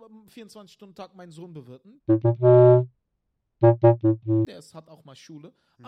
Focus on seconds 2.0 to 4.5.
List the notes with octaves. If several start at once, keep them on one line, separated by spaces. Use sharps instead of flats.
A2
A#2
B2
A#2
A#2
A2
A2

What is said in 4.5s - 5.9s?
Der ist, hat auch mal Schule. Mhm.